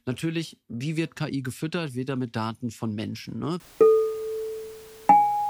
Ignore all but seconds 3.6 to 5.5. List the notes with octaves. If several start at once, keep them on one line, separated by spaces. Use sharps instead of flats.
A4
G#5